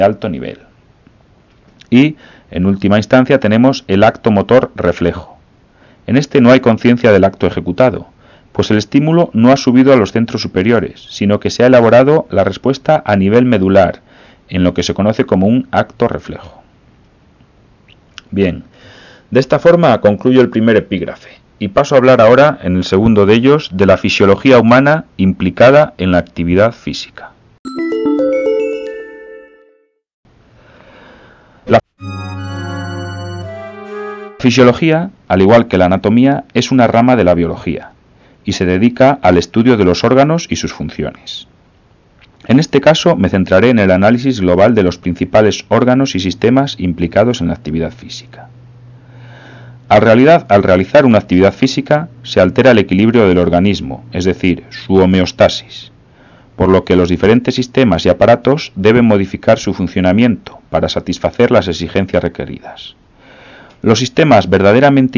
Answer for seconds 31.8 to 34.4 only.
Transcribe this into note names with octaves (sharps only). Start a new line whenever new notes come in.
G2 F#3 C#4 D#6
F3 F#6
G#3 G4 E5
G#4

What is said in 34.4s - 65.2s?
fisiología, al igual que la anatomía, es una rama de la biología y se dedica al estudio de los órganos y sus funciones. En este caso me centraré en el análisis global de los principales órganos y sistemas implicados en la actividad física. Al, realidad, al realizar una actividad física se altera el equilibrio del organismo, es decir, su homeostasis, por lo que los diferentes sistemas y aparatos deben modificar su funcionamiento para satisfacer las exigencias requeridas. Los sistemas verdaderamente